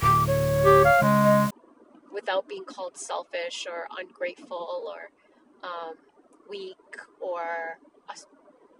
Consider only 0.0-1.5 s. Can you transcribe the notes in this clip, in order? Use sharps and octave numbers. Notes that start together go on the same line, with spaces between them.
D1 D6
C#5
G4
F5
C#3 G#3
D#5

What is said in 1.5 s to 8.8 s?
without being called selfish or ungrateful or um, weak or uh,